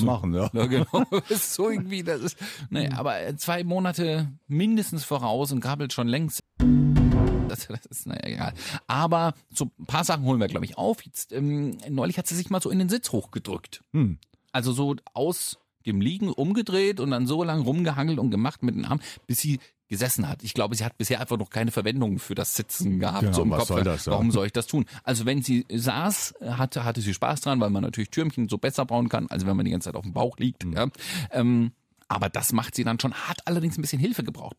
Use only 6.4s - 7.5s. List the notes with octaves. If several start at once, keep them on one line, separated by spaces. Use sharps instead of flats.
D3 B3
G1 C3
G#1 C4
E4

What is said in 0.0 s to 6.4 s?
machen, ja. Ja, genau. Ist so irgendwie, das ist, naja, aber zwei Monate mindestens voraus und krabbelt schon längst.